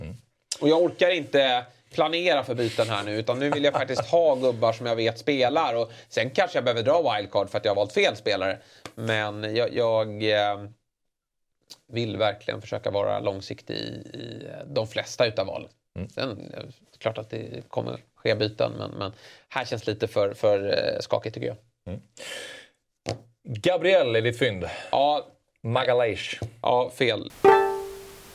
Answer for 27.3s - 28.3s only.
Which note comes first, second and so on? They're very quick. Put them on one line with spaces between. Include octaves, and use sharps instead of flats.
G4 A4 A5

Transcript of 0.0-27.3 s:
Och jag orkar inte planera för byten här nu utan nu vill jag faktiskt ha gubbar som jag vet spelar. Och sen kanske jag behöver dra wildcard för att jag har valt fel spelare. Men jag, jag eh, vill verkligen försöka vara långsiktig i, i de flesta utav valen. Sen eh, det är klart att det kommer ske byten men, men här känns lite för, för eh, skakigt tycker jag. Gabriel är ditt fynd. Ja, Magalhaes. Ja, fel.